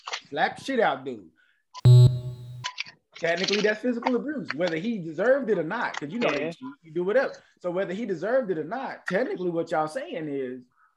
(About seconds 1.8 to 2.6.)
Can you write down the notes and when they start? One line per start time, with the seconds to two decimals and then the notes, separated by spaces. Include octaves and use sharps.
1.85 B2